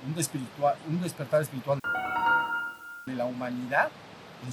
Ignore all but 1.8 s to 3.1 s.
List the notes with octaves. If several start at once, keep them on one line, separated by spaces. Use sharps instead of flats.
F6
F#5
E6
A#5
F6